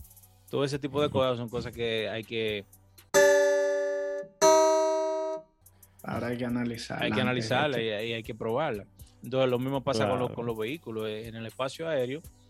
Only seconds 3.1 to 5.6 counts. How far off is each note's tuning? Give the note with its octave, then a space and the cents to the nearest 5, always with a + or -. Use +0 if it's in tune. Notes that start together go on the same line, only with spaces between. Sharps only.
D4 -35 G4 +5 A5 +0
D#4 +35 G4 -15